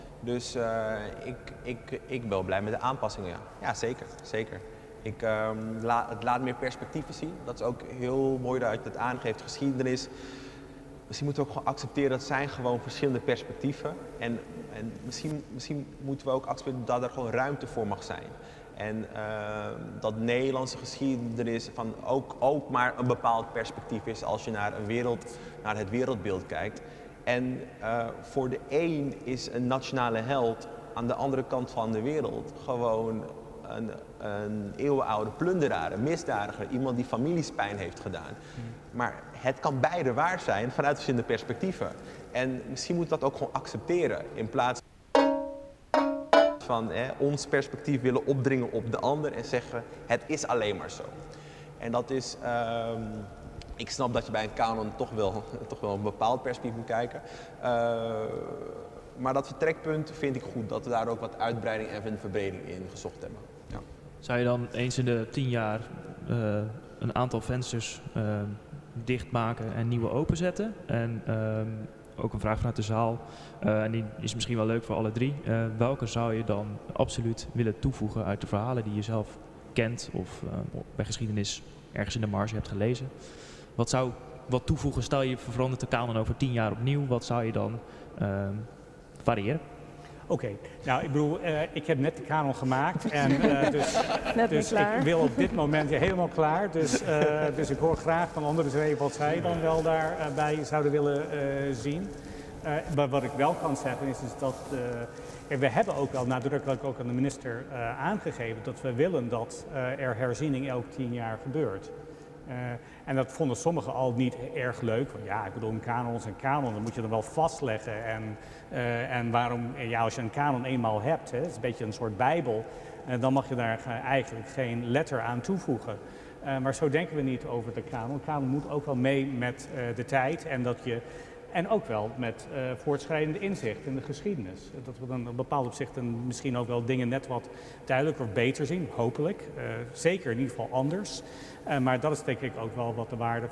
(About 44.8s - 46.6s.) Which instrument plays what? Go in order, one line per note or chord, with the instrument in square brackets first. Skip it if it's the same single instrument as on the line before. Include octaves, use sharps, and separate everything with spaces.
[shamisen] C#4 D#4
C#4 D#4
D4 E4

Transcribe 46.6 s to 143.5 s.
van hè, ons perspectief willen opdringen op de ander en zeggen het is alleen maar zo. En dat is. Um, ik snap dat je bij een kanon toch wel, toch wel een bepaald perspectief moet kijken. Uh, maar dat vertrekpunt vind ik goed, dat we daar ook wat uitbreiding en verbreding in gezocht hebben. Ja. Zou je dan eens in de tien jaar uh, een aantal vensters ehm, dichtmaken en nieuwe openzetten. En ehm, ook een vraag vanuit de zaal, eh, en die is misschien wel leuk voor alle drie. Eh, welke zou je dan absoluut willen toevoegen uit de verhalen die je zelf kent of uh, bij geschiedenis ergens in de marge hebt gelezen? Wat zou wat toevoegen, stel je verandert de kanon over tien jaar opnieuw, wat zou je dan ehm, variëren? Oké, nou ik bedoel, uh, ik heb net de kanon gemaakt en uh, dus, net dus ik wil op dit moment helemaal klaar. Dus, uh, dus ik hoor graag van andere twee wat zij dan wel daarbij zouden willen zien. maar wat ik wel kan zeggen is, is dat we hebben ook wel nadrukkelijk ook aan de minister aangegeven dat we willen dat er herziening elk tien jaar gebeurt. En dat vonden sommigen al niet erg leuk. Want ja, ik bedoel, een kanon een kanon, dan moet je er wel vastleggen. En, uh, en waarom, ja, als je een kanon eenmaal hebt, het is een beetje een soort bijbel, uh, dan mag je daar eigenlijk geen letter aan toevoegen. maar zo denken we niet over de kanon. De kanon moet ook wel mee met de tijd en dat je en ook wel met voortschrijdende inzicht in de geschiedenis. Dat we dan op bepaalde opzichten misschien ook wel dingen net wat duidelijker of beter zien, hopelijk. Zeker in ieder geval anders. Uh, maar dat is denk ik ook wel wat de waarde